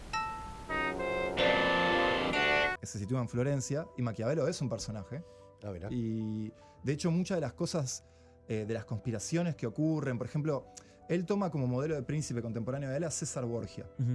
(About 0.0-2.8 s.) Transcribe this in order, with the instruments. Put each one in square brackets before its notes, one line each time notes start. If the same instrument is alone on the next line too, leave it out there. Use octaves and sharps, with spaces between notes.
[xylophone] A5 E6 A#6
[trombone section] C#2 F#2 [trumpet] D#4
[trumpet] C5
[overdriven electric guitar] F2 A#2 [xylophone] B4 C5 D5 [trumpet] A5
[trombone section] G2 F3
[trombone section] D2 G2 [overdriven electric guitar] D4 [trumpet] F#4 [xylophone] D7 F7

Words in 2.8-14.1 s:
que se sitúa en Florencia, y Maquiavelo es un personaje. Ah. Y de hecho muchas de las cosas, eh, de las conspiraciones que ocurren, por ejemplo, él toma como modelo de príncipe contemporáneo de él a César Borgia.